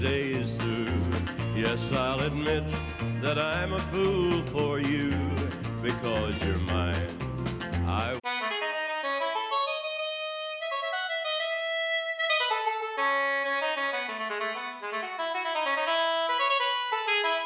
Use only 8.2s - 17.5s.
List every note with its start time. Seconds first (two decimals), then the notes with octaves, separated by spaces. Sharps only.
8.26 B3
8.41 A3
8.51 G#4
8.61 D#4
8.72 D#4
8.88 D#4
9.03 C#4
9.20 E4
9.35 A4
9.51 C#5
9.67 D#5
9.83 D#5
9.99 D#5
10.61 E5
10.72 C#5
10.83 E5
10.93 F#5
11.09 E5
11.25 D#5
11.40 E5
12.19 E5
12.30 D#5
12.40 B4
12.51 A4
12.67 A4
12.82 A4
12.98 C#4
13.45 C#4
13.62 D#4
13.77 C#4
13.93 B3
14.09 A3
14.19 A3
14.30 G#3
14.40 A3
14.55 B3
14.82 G#3
14.92 A3
15.02 F#4
15.19 E4
15.35 F#4
15.45 E4
15.55 D#4
15.66 C#4
15.77 D#4
15.87 E4
16.29 B4
16.40 C#5
16.50 C#5
16.60 B4
16.92 A4
17.08 G#4
17.24 E4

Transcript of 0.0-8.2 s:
day is through. Yes, I'll admit that I'm a fool for you because you're mine. I